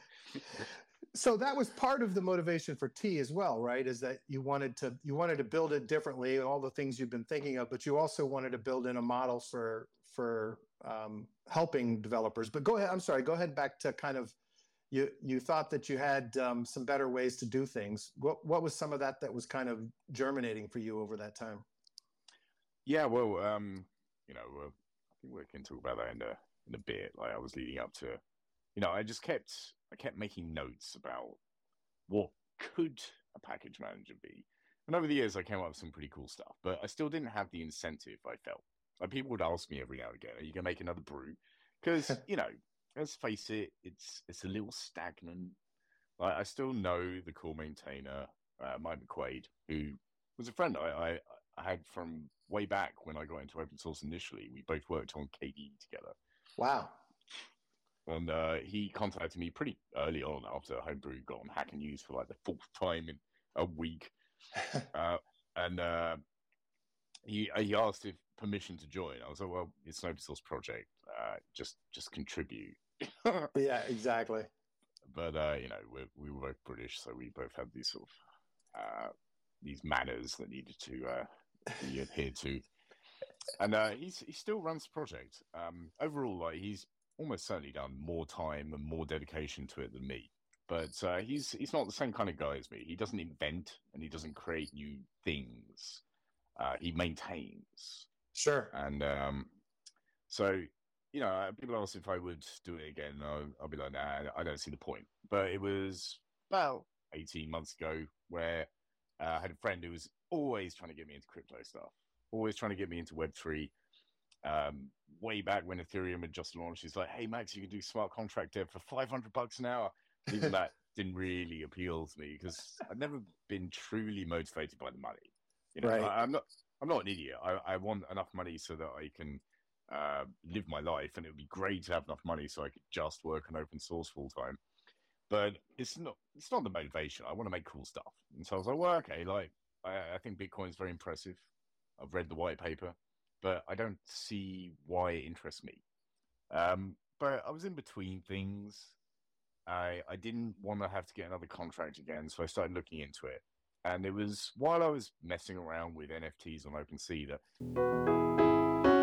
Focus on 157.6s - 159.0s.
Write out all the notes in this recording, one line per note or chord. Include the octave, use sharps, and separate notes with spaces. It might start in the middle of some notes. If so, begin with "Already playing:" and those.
Already playing: E1
F#4 B4
E2 B2
E4 G#4
G#1 E4 G#4
C#4 F#4